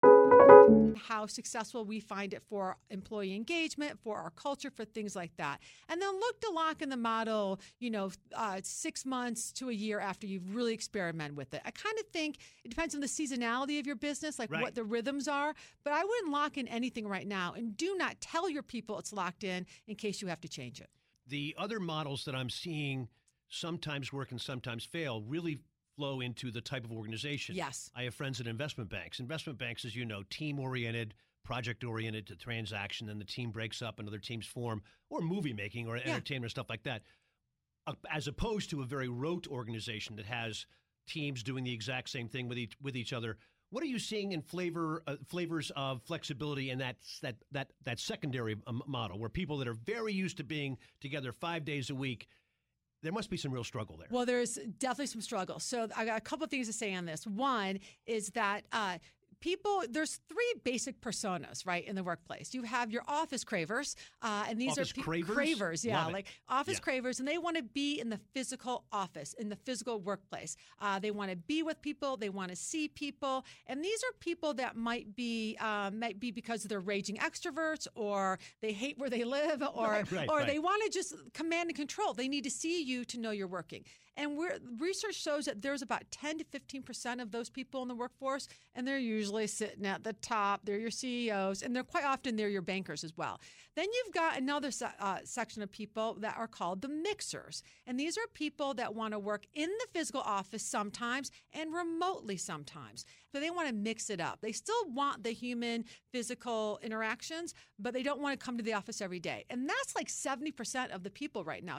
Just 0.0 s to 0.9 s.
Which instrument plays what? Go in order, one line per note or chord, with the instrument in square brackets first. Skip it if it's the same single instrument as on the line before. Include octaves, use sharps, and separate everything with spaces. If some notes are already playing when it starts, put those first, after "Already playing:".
[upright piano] C#4 G#4 B4
C#4
B4
C#5
C#4 G#4 B4
D2